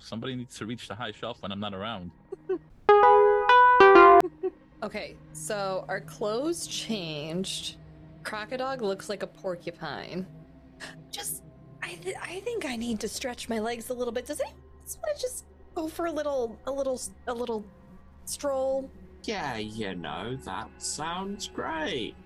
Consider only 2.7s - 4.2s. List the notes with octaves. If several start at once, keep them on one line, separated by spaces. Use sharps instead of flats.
G#4
B4
B4
G4
F4